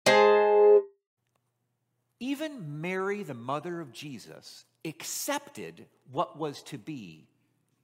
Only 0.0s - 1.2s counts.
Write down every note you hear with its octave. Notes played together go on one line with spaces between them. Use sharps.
G#3 G#4 C5 A5